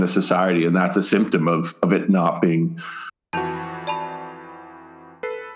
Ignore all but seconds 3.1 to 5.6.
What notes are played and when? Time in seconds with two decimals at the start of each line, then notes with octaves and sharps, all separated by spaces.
3.33 F2 E3 F#4 A5 G6 F7
3.87 D5 A5 B5
5.23 A4 B4 C7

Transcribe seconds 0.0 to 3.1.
a society, and that's a symptom of of it not being